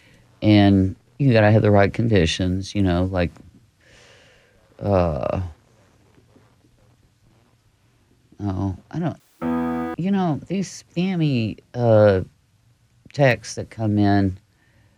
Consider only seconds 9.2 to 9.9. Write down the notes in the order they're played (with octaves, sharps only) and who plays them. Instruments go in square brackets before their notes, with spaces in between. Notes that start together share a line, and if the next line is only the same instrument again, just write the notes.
[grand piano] E2 [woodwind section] B3 E4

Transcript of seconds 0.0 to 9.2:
and you got to have the right conditions. You know, like. Uh, oh, I don't.